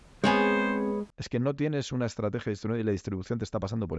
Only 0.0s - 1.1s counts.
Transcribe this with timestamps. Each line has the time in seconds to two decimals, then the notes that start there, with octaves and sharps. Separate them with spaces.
0.24 G#3 B3 C4 G#4 C5 C#5 G#5